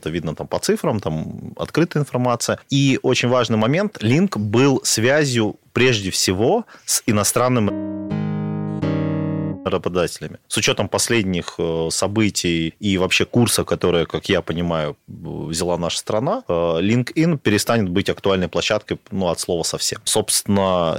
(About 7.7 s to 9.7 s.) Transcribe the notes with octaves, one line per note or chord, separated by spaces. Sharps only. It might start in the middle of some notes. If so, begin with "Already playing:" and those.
Already playing: G2 G3 D#4
G#2 D#3 G#3
G2 D#3 G3 C#4